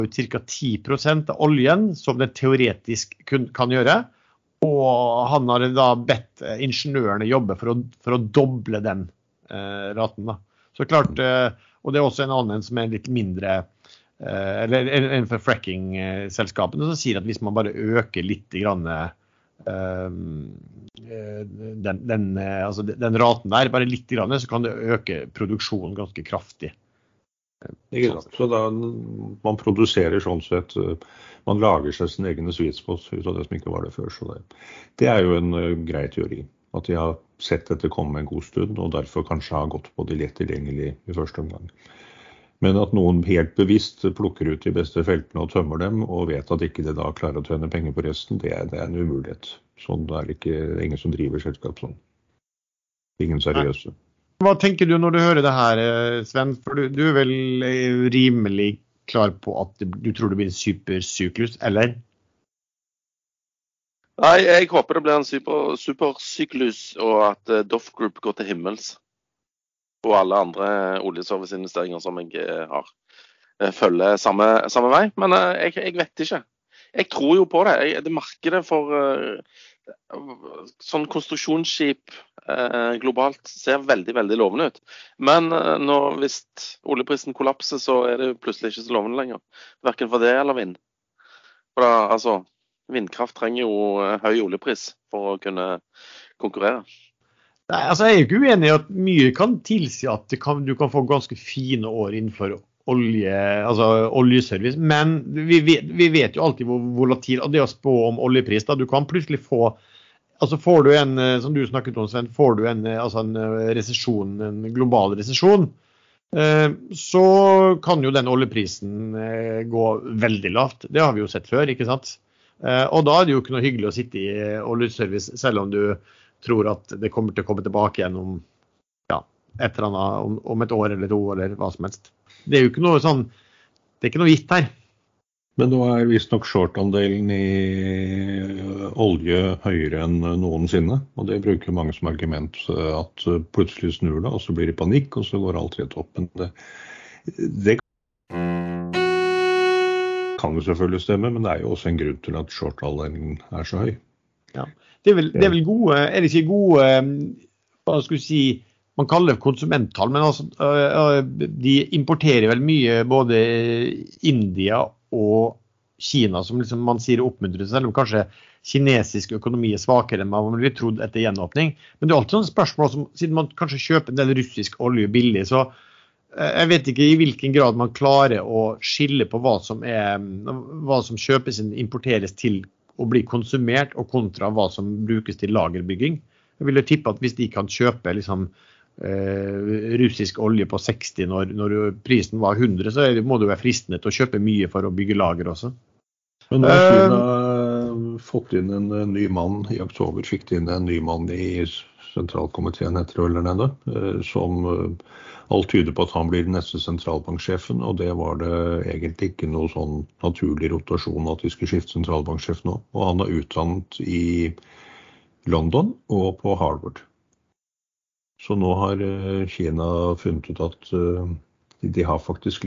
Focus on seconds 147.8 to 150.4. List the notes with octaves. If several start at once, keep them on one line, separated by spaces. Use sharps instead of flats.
F2
F#4